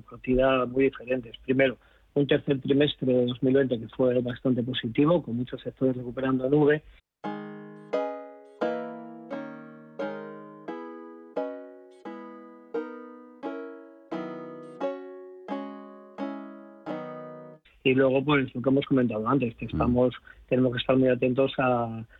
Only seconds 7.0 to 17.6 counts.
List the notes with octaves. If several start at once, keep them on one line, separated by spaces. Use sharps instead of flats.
D#3 G#3
C#4 G#4 B4 D#5
E3 A#3 E4 B4 D#5
D#3 A#3 C#4
D#3 G#3 D#4 A#4 C#5
B3 E4 G#4
C#4 F#4 B4 D#5
G#3 B3 E4
B3 D#4 A#4
C#4 E4 A#4
D#3 F#3 B3 E4
C#4 F#4 C#5
G#3 C#4 F#4
G#3 C#4 E4
D#3 F#3 B3 D#4